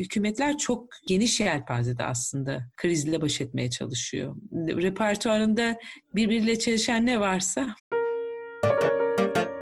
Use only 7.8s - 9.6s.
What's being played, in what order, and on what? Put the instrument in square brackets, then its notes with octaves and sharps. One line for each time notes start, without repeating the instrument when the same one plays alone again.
[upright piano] A#4
[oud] A#2 D3 [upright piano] D5
[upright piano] C#5
A#4
[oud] C#3 E3
[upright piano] C#5
A#4
[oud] G3 A#3
F3 A3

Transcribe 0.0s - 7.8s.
hükümetler çok geniş yelpazede aslında krizle baş etmeye çalışıyor. Repertuarında birbiriyle çelişen ne varsa